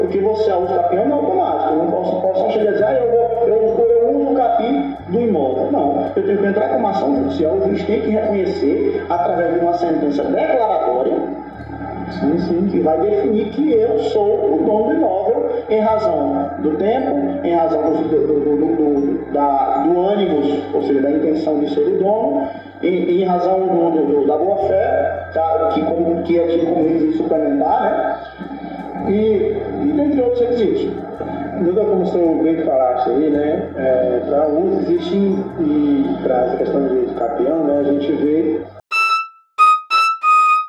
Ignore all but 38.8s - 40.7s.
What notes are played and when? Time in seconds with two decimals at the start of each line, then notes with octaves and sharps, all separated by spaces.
38.92 E6
39.59 D#6
39.91 E6
40.24 D#6